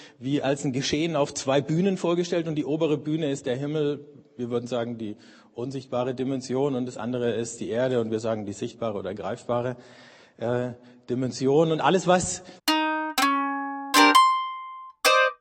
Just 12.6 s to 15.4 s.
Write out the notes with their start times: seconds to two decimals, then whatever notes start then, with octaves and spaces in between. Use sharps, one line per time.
12.68 D#4
13.18 C4 C#4
13.94 C4 D4 G4 A#4
14.15 C6
15.05 C5 D5 D#5 D6